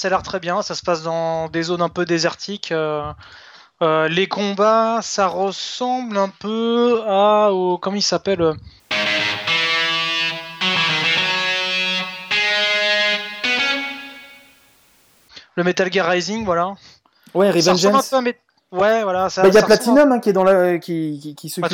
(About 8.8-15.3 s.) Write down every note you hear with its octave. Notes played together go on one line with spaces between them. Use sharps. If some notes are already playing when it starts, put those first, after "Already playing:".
G#2
G#2
G#2
E3
F#3
E3
D#3
E3
F#3
G#3
B3
C#4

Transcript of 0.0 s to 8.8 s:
ça a l'air très bien, ça se passe dans des zones un peu désertiques. euh, euh, les combats, ça ressemble un peu à, au, comment il s'appelle, euh,